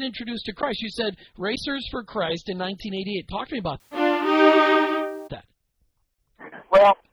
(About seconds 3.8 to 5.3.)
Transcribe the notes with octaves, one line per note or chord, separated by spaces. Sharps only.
D4 F4
D#4 G4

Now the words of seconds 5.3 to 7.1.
that. Well,